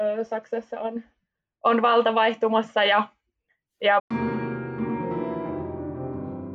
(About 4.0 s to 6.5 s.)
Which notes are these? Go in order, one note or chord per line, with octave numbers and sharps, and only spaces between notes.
E2 C3 D#3 F#3 A#3 A#4
A#3 A#4
A#3 A#4
D#2 D3 F#3 A#3 A#4
A#3 A#4
F3 F4
E3 E4
F1 F2 C3 D#3 F#3 D#4
D3 D4
C3 C4
G1 F2 C3 E3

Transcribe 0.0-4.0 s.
Saksassa on on valta vaihtumassa ja, ja